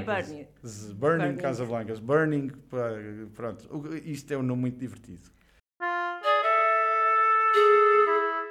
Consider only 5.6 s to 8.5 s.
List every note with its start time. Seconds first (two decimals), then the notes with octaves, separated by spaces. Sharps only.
5.81 F4
6.24 G#4 D5
6.43 A4 E5
7.54 G#4
8.07 E4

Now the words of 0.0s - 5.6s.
É Burning. Z- Burning, Burning. Casablancas. Burning, pronto. Isto é um nome muito divertido.